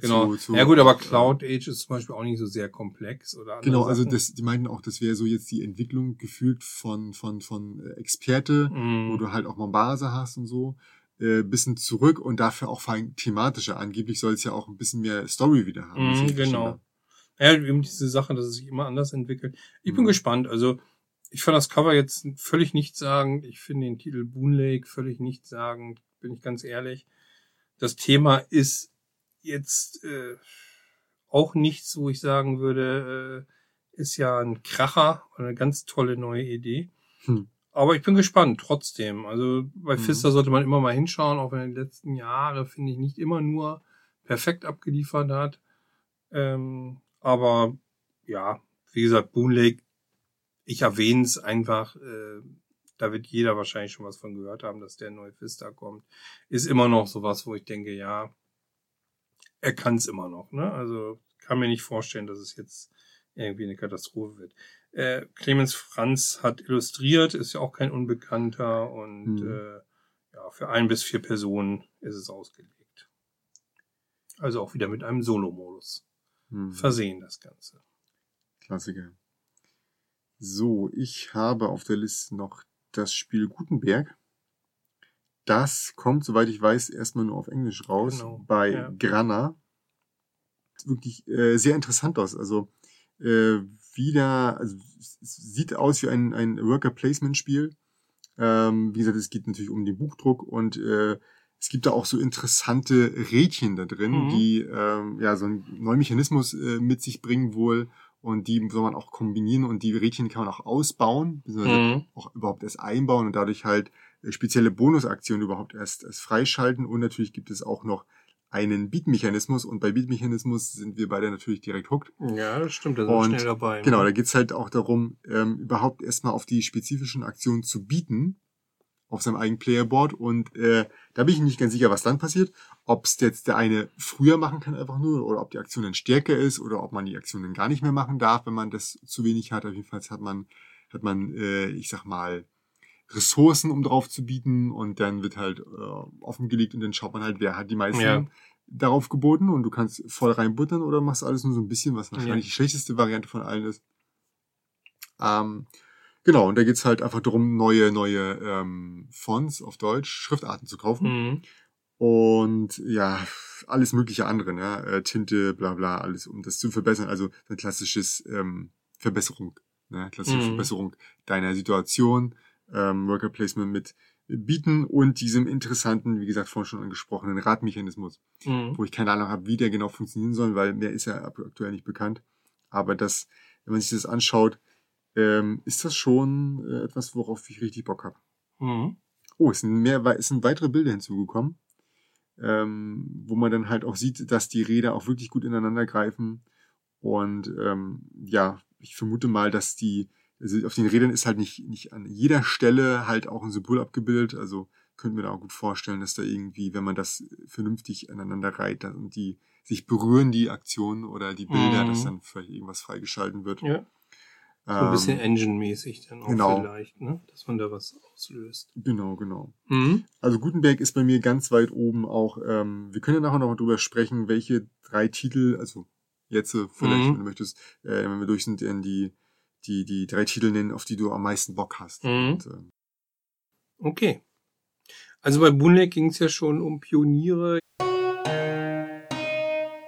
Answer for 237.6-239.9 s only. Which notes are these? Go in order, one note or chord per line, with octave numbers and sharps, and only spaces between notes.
F#4
D#3
D#4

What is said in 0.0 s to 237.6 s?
Genau. Zu, zu, ja gut, aber Cloud Age ist zum Beispiel auch nicht so sehr komplex oder Genau, also Sachen. das, die meinten auch, das wäre so jetzt die Entwicklung gefühlt von, von, von äh, Experte, Mhm. wo du halt auch Mombasa hast und so, äh, bisschen zurück und dafür auch vor allem thematischer. Angeblich soll es ja auch ein bisschen mehr Story wieder haben. Mhm, ich genau. Ja, eben diese Sache, dass es sich immer anders entwickelt. Ich bin Mhm. gespannt. Also ich fand das Cover jetzt völlig nichtssagend. Ich finde den Titel Boon Lake völlig nichtssagend, bin ich ganz ehrlich. Das Thema ist jetzt, äh, auch nichts, wo ich sagen würde, äh, ist ja ein Kracher oder eine ganz tolle neue Idee. Hm. Aber ich bin gespannt trotzdem. Also bei mhm. Pfister sollte man immer mal hinschauen, auch wenn er die letzten Jahre, finde ich, nicht immer nur perfekt abgeliefert hat. Ähm, aber ja, wie gesagt, Boon Lake, ich erwähne es einfach, äh, da wird jeder wahrscheinlich schon was von gehört haben, dass der neue Vista kommt. Ist immer noch sowas, wo ich denke, ja, er kann es immer noch. Ne? Also kann mir nicht vorstellen, dass es jetzt irgendwie eine Katastrophe wird. Äh, Clemens Franz hat illustriert, ist ja auch kein Unbekannter und mhm. äh, ja, für ein bis vier Personen ist es ausgelegt. Also auch wieder mit einem Solo-Modus mhm. versehen, das Ganze. Klassiker. So, ich habe auf der Liste noch das Spiel Gutenberg. Das kommt, soweit ich weiß, erstmal nur auf Englisch raus genau. bei ja. Grana. Wirklich äh, sehr interessant aus. Also äh, wieder, also es sieht aus wie ein, ein Worker-Placement-Spiel. Ähm, wie gesagt, es geht natürlich um den Buchdruck und äh, es gibt da auch so interessante Rädchen da drin, mhm. die ähm, ja so einen neuen Mechanismus äh, mit sich bringen wohl und die soll man auch kombinieren und die Rädchen kann man auch ausbauen, beziehungsweise mhm. auch überhaupt erst einbauen und dadurch halt äh, spezielle Bonusaktionen überhaupt erst, erst freischalten und natürlich gibt es auch noch einen Beat-Mechanismus und bei Beat-Mechanismus sind wir beide natürlich direkt hooked. Ja, das stimmt, da sind und, schnell dabei. Genau, da geht's halt auch darum, ähm, überhaupt erstmal auf die spezifischen Aktionen zu bieten auf seinem eigenen Playerboard und äh, da bin ich nicht ganz sicher, was dann passiert. Ob es jetzt der eine früher machen kann einfach nur oder ob die Aktion dann stärker ist oder ob man die Aktion dann gar nicht mehr machen darf, wenn man das zu wenig hat. Auf jeden Fall hat man hat man, äh, ich sag mal, Ressourcen, um drauf zu bieten und dann wird halt äh, offengelegt und dann schaut man halt, wer hat die meisten ja. darauf geboten und du kannst voll reinbuttern oder machst alles nur so ein bisschen, was wahrscheinlich ja. die schlechteste Variante von allen ist. Ähm, genau, und da geht's halt einfach darum, neue, neue ähm, Fonts auf Deutsch, Schriftarten zu kaufen. Mhm. Und ja, alles mögliche andere, ne? Äh, Tinte, bla bla, alles, um das zu verbessern. Also ein klassisches ähm, Verbesserung, ne? klassische mhm. Verbesserung deiner Situation ähm, Worker Placement mit bieten und diesem interessanten, wie gesagt, vorhin schon angesprochenen Radmechanismus, mhm. wo ich keine Ahnung habe, wie der genau funktionieren soll, weil mehr ist ja aktuell nicht bekannt. Aber das, wenn man sich das anschaut, ähm, ist das schon äh, etwas, worauf ich richtig Bock habe. Mhm. Oh, es sind mehr, es sind weitere Bilder hinzugekommen, ähm, wo man dann halt auch sieht, dass die Räder auch wirklich gut ineinander greifen. Und ähm, ja, ich vermute mal, dass die also auf den Rädern ist halt nicht, nicht an jeder Stelle halt auch ein Symbol abgebildet. Also könnten wir da auch gut vorstellen, dass da irgendwie, wenn man das vernünftig aneinander reiht und die sich berühren, die Aktionen oder die Bilder, mhm. dass dann vielleicht irgendwas freigeschalten wird. Ja. So ein bisschen ähm, Engine-mäßig dann auch genau. vielleicht, ne? dass man da was auslöst. Genau, genau. Mhm. Also Gutenberg ist bei mir ganz weit oben auch. Ähm, wir können ja nachher noch mal drüber sprechen, welche drei Titel, also jetzt vielleicht, mhm. wenn du möchtest, äh, wenn wir durch sind, in die die, die drei Titel nennen, auf die du am meisten Bock hast. Mhm. Und, ähm, okay. Also bei Boonleg ging es ja schon um Pioniere.